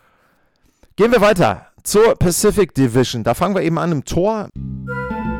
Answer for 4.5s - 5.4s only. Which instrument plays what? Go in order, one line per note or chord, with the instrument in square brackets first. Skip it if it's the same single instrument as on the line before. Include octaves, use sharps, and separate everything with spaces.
[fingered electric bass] C2
[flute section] B4 F6
[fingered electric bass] A3 [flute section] A5
[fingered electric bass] B1 B2 F3